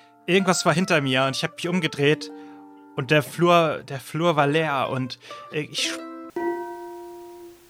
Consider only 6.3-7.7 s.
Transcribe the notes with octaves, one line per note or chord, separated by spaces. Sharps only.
F4